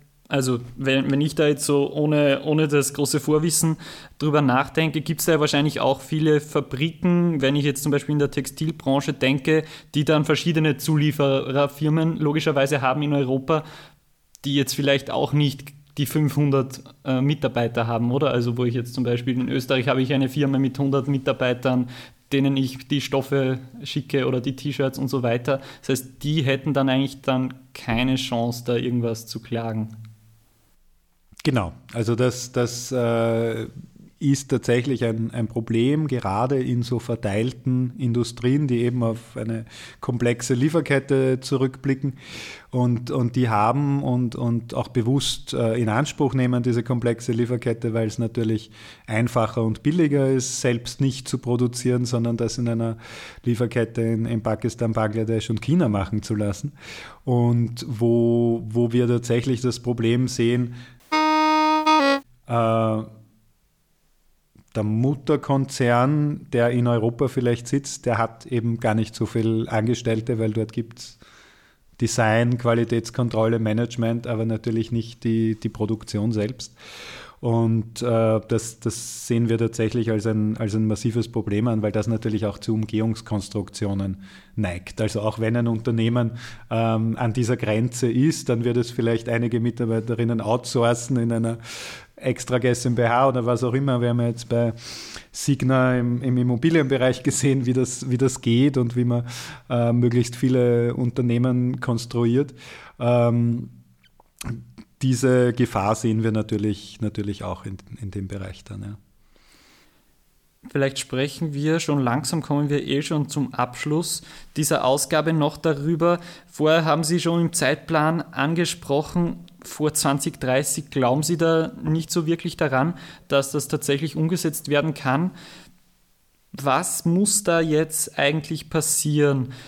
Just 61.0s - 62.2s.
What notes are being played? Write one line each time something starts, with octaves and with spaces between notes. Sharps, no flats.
D#4
D#4
C#4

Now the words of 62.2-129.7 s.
äh, der Mutterkonzern, der in Europa vielleicht sitzt, der hat eben gar nicht so viele Angestellte, weil dort gibt es Design, Qualitätskontrolle, Management, aber natürlich nicht die, die Produktion selbst. Und äh, das, das sehen wir tatsächlich als ein, als ein massives Problem an, weil das natürlich auch zu Umgehungskonstruktionen neigt. Also auch wenn ein Unternehmen ähm, an dieser Grenze ist, dann wird es vielleicht einige Mitarbeiterinnen outsourcen in einer extra GmbH oder was auch immer. Wir haben ja jetzt bei Signa im, im Immobilienbereich gesehen, wie das, wie das geht und wie man äh, möglichst viele Unternehmen konstruiert. Ähm, diese Gefahr sehen wir natürlich, natürlich auch in, in dem Bereich dann. Ja. Vielleicht sprechen wir schon langsam, kommen wir eh schon zum Abschluss dieser Ausgabe noch darüber. Vorher haben Sie schon im Zeitplan angesprochen, vor 2030 glauben Sie da nicht so wirklich daran, dass das tatsächlich umgesetzt werden kann. Was muss da jetzt eigentlich passieren?